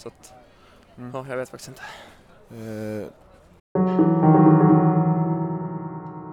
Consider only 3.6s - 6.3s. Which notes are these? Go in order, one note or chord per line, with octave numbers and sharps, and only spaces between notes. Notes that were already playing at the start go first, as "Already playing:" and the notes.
F#3
E3
D#3
F#3
E3
F#3
E3